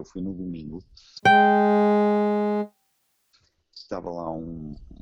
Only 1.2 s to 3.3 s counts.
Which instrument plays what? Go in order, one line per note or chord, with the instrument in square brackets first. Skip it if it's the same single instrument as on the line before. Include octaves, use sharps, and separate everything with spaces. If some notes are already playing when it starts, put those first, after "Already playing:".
[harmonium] G#3 [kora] G5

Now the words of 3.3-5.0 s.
estava lá um,